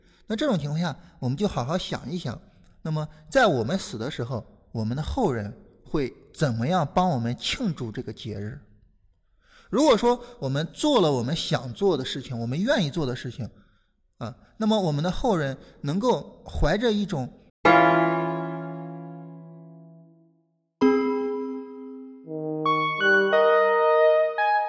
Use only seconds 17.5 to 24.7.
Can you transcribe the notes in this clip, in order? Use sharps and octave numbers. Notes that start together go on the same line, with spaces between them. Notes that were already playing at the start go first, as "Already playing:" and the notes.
E3 C#4 F4
C4 G#4 B5
D#3
C#6
G3 F#6
A#4 D#5
G#5